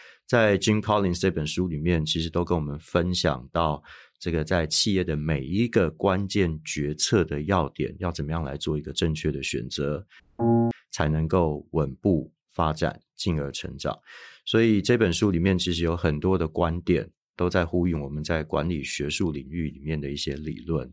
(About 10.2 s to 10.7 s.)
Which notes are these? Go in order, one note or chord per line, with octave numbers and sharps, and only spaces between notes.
A#2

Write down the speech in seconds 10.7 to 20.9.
才能够稳步发展，进而成长。所以这本书里面其实有很多的观点都在呼应我们在管理学术领域里面的一些理论。